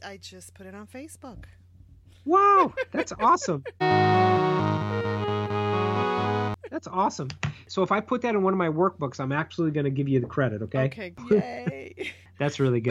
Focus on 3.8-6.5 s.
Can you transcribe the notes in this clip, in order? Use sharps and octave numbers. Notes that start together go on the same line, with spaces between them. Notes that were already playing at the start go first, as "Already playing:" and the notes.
Already playing: D#3 F#4
G#2
F#3
D#3
G#2
G#2
A#4
G#2
G#4
G#2
G#2 G#4
F#3
B3 G#4
G#2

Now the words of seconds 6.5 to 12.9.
That's awesome. So if I put that in one of my workbooks, I'm actually going to give you the credit, okay? Okay, yay. that's really good.